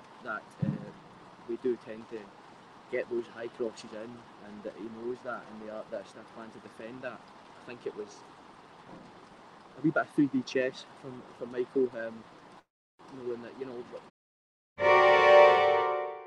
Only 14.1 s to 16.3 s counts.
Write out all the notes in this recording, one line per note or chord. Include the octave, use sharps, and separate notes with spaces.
F#4 G4 A4 A#4 C5 D5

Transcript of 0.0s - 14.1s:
that uh, we do tend to get those high crosses in, and that he knows that, and they are that's their plan to defend that. I think it was a wee bit of 3D chess from from Michael, um, knowing that you know